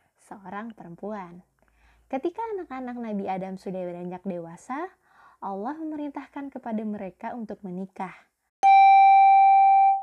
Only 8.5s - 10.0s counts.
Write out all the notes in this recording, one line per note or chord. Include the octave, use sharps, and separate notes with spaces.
G5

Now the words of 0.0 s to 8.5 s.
seorang perempuan. Ketika anak-anak Nabi Adam sudah beranjak dewasa, Allah memerintahkan kepada mereka untuk menikah.